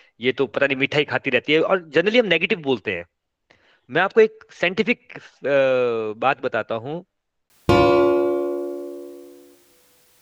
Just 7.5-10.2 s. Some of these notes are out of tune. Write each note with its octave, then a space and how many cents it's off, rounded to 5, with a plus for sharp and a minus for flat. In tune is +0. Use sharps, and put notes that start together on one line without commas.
C#4 +45 F4 +20 B4 +0